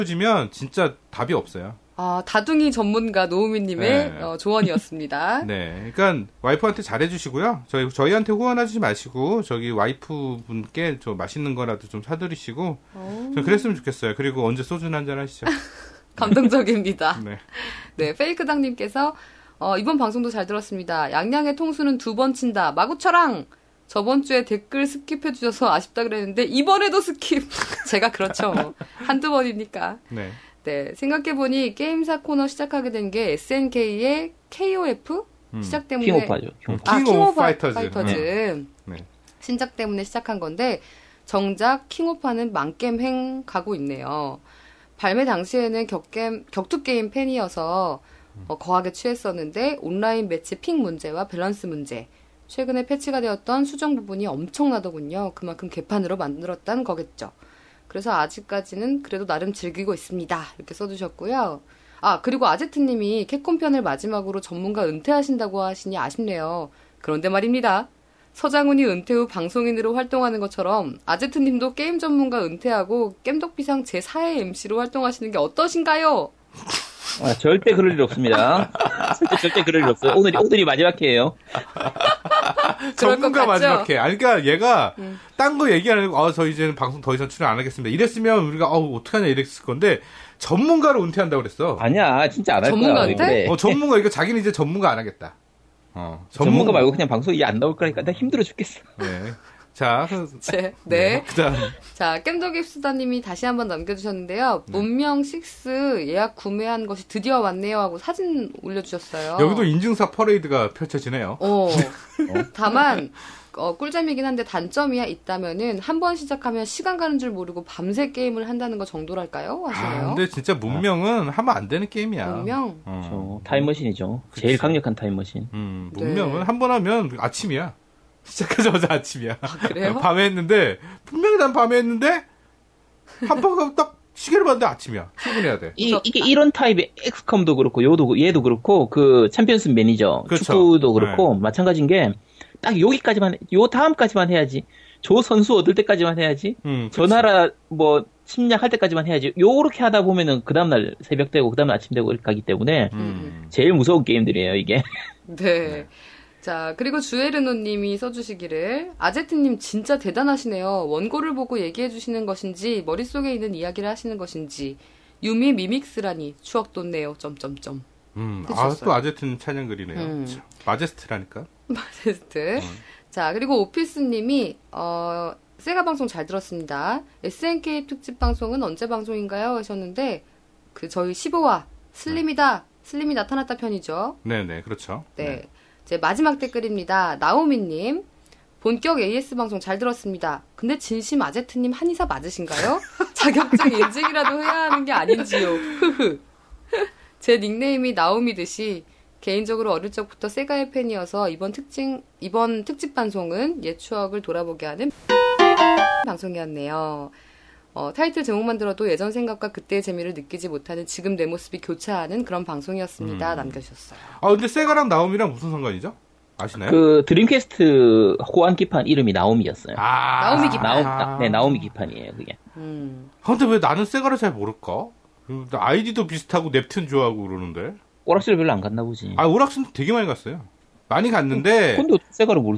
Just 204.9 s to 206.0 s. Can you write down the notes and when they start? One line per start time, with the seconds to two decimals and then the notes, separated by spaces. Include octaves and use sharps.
205.09 B4 A#5
205.39 F4 G4 G#4
205.57 E4 F5 A#5 C6
205.77 D5 G5 G#5